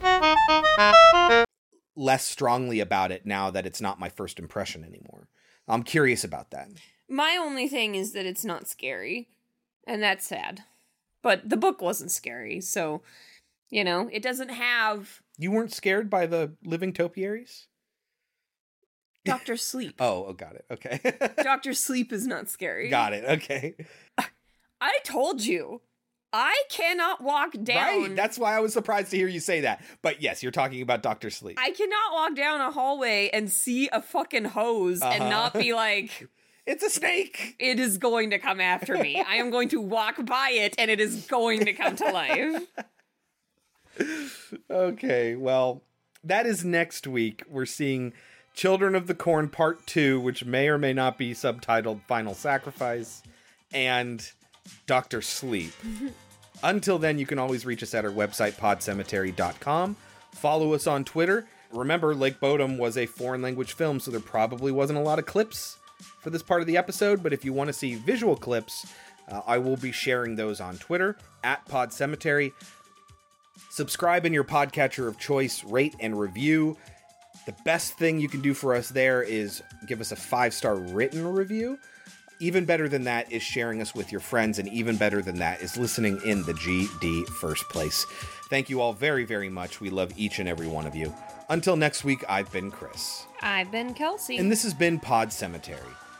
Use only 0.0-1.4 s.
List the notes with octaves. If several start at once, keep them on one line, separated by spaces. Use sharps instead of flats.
F#4
D#4
A5
D#4
D#5
G#3
E5
F4
A#3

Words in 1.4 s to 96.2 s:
less strongly about it now that it's not my first impression anymore? I'm curious about that. My only thing is that it's not scary, and that's sad. But the book wasn't scary, so you know, it doesn't have You weren't scared by the living topiaries? Doctor Sleep. Oh, oh, got it. Okay. Doctor Sleep is not scary. got it. Okay. I told you. I cannot walk down. Right. That's why I was surprised to hear you say that. But yes, you're talking about Doctor Sleep. I cannot walk down a hallway and see a fucking hose and Uh-huh. not be like, it's a snake. It is going to come after me. I am going to walk by it and it is going to come to life. Okay, well, that is next week. We're seeing Children of the Corn Part 2, which may or may not be subtitled Final Sacrifice, and Doctor Sleep. Until then, you can always reach us at our website, podcemetery.com. Follow us on Twitter. Remember, Lake Bodom was a foreign language film, so there probably wasn't a lot of clips for this part of the episode, but if you want to see visual clips, uh, I will be sharing those on Twitter at Pod Cemetery. Subscribe in your podcatcher of choice, rate and review. The best thing you can do for us there is give us a five star written review. Even better than that is sharing us with your friends, and even better than that is listening in the GD first place. Thank you all very, very much. We love each and every one of you. Until next week, I've been Chris. I've been Kelsey. And this has been Pod Cemetery.